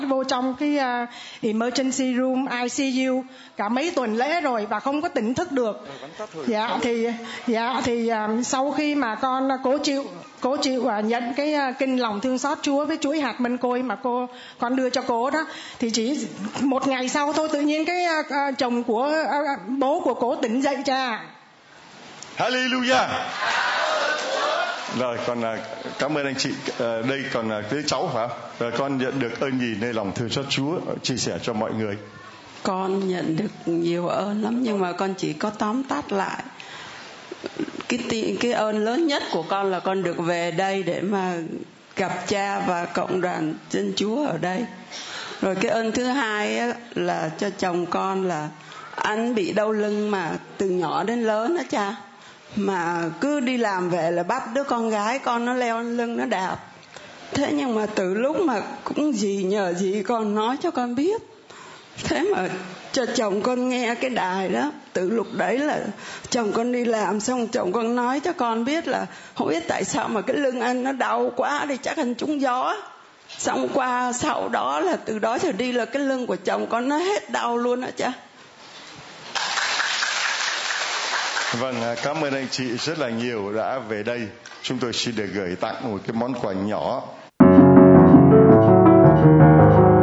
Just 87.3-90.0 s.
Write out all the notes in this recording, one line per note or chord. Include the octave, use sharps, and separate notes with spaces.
F#2
C#3
F#2
E2
C#3
A3
A2
F#3
E4
D#2
D#3
D#2
G#2
F#3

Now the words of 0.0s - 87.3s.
vô trong cái uh, emergency room ICU cả mấy tuần lễ rồi và không có tỉnh thức được. Dạ thì dạ thì uh, sau khi mà con cố chịu cố chịu uh, nhận cái uh, kinh lòng thương xót Chúa với chuỗi hạt mân côi mà cô con đưa cho cô đó thì chỉ một ngày sau thôi tự nhiên cái uh, uh, chồng của uh, bố của cô tỉnh dậy cha Hallelujah rồi còn à, cảm ơn anh chị à, đây còn à, cái tới cháu hả? Rồi con nhận được ơn gì nơi lòng thương xót Chúa chia sẻ cho mọi người? Con nhận được nhiều ơn lắm nhưng mà con chỉ có tóm tắt lại. Cái cái ơn lớn nhất của con là con được về đây để mà gặp cha và cộng đoàn dân chúa ở đây. Rồi cái ơn thứ hai á, là cho chồng con là anh bị đau lưng mà từ nhỏ đến lớn đó cha mà cứ đi làm về là bắt đứa con gái, con nó leo lên lưng, nó đạp. Thế nhưng mà từ lúc mà cũng gì nhờ gì con nói cho con biết. Thế mà cho chồng con nghe cái đài đó, từ lúc đấy là chồng con đi làm xong, chồng con nói cho con biết là không biết tại sao mà cái lưng anh nó đau quá thì chắc anh trúng gió. Xong qua sau đó là từ đó trở đi là cái lưng của chồng con nó hết đau luôn đó cha Vâng, à, cảm ơn anh chị rất là nhiều đã về đây. Chúng tôi xin được gửi tặng một cái món quà nhỏ